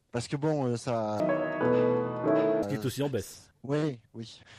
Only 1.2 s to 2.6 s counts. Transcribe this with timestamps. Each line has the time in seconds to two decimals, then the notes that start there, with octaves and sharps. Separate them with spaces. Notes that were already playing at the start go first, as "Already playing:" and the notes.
Already playing: E2 D#3 F#3 D#5 E5
1.29 C#5
1.61 E2 B2 A3 B4
2.24 D#3 A3 C#4 E4